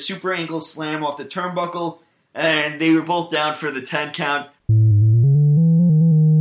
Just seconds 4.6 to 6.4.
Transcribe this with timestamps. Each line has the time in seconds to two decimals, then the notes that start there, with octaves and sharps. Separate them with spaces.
4.69 A2
4.91 G#2
5.02 A2
5.14 A#2
5.24 C#3
5.35 D3
5.57 E3
5.79 F3
5.90 D#3
6.01 E3
6.12 D#3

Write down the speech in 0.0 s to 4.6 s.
super angle slam off the turnbuckle, and they were both down for the 10 count.